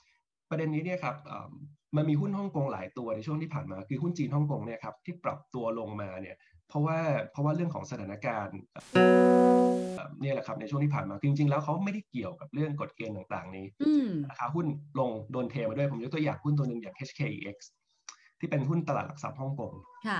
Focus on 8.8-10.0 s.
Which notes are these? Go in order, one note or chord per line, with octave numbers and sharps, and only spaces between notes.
F#3 B3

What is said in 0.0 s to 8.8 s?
ประเด็นนี้เนี่ยครับมันมีหุ้นฮ่องกงหลายตัวในช่วงที่ผ่านมาคือหุ้นจีนฮ่องกงเนี่ยครับที่ปรับตัวลงมาเนี่ยเพราะว่าเพราะว่าเรื่องของสถานการณ์